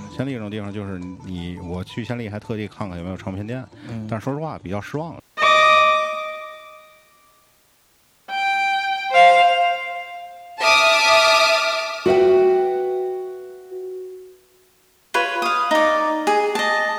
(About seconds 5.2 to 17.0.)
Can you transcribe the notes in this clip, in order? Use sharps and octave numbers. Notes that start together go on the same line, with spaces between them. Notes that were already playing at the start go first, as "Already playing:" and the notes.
D#5 D6
G5
C5 F5
E5 A5 D6 D#6 F6
F#4 B4 E5 G5
F4 B4 C#5
F5 D#6
D#4 D5
G#4
D#5 A5